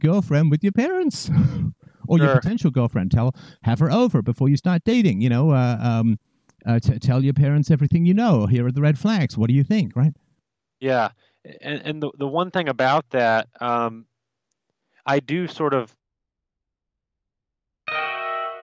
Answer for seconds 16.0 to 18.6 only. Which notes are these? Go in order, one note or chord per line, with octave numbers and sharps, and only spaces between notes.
F#4 A#4 D#5 E5 G5